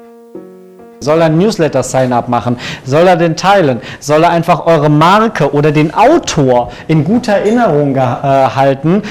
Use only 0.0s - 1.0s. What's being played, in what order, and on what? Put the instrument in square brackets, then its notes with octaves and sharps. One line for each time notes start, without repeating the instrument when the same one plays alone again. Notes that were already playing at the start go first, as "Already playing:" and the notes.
Already playing: [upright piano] A#3
F#3
A#3